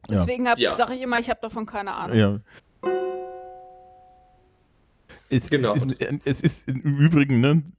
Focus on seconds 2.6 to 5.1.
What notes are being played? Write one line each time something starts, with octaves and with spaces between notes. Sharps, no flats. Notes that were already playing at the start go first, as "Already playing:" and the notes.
F#4 C5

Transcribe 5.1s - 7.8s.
es, Genau. Es ist im Übrigen, ne,